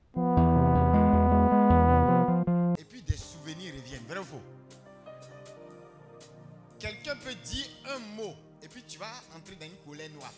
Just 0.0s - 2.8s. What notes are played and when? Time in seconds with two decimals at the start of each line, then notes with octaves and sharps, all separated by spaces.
0.16 F3 B3
0.37 E2
0.56 C3
0.75 E2
0.93 G#3
1.12 E2
1.32 G#3
1.52 G#3
1.70 E2
1.89 C3
2.08 F3
2.28 F3
2.47 F3